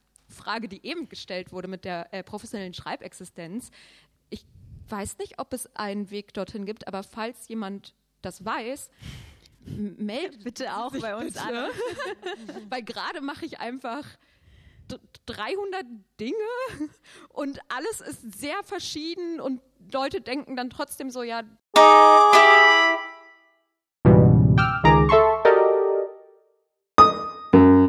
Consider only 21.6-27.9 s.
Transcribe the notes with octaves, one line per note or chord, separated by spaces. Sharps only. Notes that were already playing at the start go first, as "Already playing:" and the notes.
D#4 G#4 D6
E4 G4 B5
C#2 G#2 B2 E3 G3
G5 D6 E6 F6
C#2 D#3 G#4 A#5 D6
A4 E5 A5 C6 C#6
F#4 G4 A4 A#4 D5 D#5
D#6
F#2